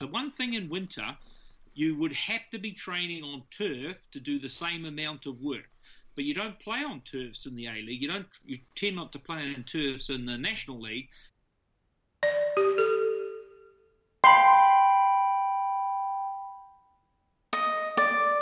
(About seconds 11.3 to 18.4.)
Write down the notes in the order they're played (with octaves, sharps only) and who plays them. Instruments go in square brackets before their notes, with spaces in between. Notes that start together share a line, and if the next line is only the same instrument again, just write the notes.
[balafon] D5
G4
A4
[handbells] G5 B5 [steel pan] C6
[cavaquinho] D#5
D5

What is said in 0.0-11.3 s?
The one thing in winter, you would have to be training on turf to do the same amount of work but you don't play on turfs in the A League. You don't. You tend not to play on turfs in the National League.